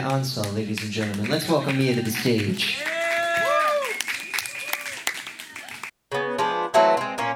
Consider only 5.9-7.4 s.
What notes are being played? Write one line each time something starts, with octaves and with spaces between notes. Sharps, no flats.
C#3 B3
F3 G#3 B3 D4
E3 F#3 A3 C4
G#3 C4
A#2 A#3 C#4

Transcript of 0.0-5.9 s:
Ansel, ladies and gentlemen. Let's welcome Mia to the stage.